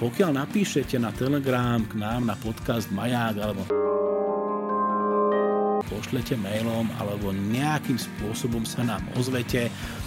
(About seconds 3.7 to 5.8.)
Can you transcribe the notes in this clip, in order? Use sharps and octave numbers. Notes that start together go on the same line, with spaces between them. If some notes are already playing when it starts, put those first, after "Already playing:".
Already playing: G2 D#4 G#4
G#3
C3
F3
G#3
G#2 C5
G#2
D5
G#3
C3 D#5
C3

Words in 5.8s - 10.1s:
pošlete mailom alebo nejakým spôsobom sa nám ozvete,